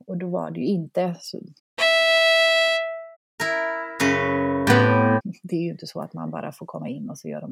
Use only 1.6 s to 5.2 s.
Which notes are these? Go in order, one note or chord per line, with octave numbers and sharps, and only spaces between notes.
E5
E4 A#4
F#2 C#3 B4
A2 B3 C4 G4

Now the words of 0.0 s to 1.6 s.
Och då var det ju inte, så,